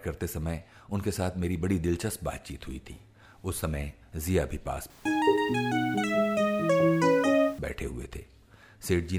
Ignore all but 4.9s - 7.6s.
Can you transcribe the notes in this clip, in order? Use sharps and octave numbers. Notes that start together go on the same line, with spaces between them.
D#4 G#5
A#5
G#4
A#5
B2
G#5
D#4 F#5
G#3 F#5
E5
G#3
G#3 D#5
E3
C#5
E3
C#4 B4
C#4 D#5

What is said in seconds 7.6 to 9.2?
बैठे हुए थे। सेठ जी